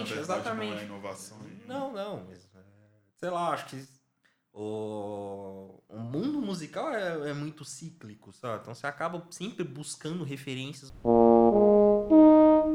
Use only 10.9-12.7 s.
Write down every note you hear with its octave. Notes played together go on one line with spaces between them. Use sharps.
A#2
G#3
D#4